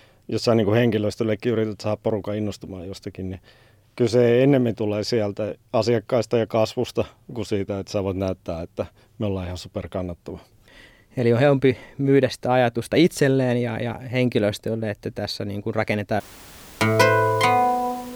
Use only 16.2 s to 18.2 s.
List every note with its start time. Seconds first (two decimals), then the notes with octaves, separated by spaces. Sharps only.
16.81 A2
16.99 B4 C5
17.41 B3 C6